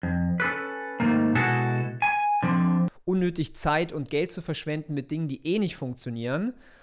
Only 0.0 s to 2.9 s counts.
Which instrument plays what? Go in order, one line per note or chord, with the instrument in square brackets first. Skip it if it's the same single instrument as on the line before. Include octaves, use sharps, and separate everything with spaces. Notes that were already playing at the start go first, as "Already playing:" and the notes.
[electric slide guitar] F2
C#4 A4 B4
G#2 D#3 A3 A#3
B2 G#3 E4 F#4 A4
G#5
D3 F3 C4